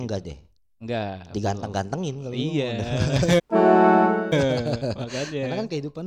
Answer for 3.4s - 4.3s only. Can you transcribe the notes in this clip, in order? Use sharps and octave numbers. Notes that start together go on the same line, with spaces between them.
F#3 G#3 A3 E4 F#4 A4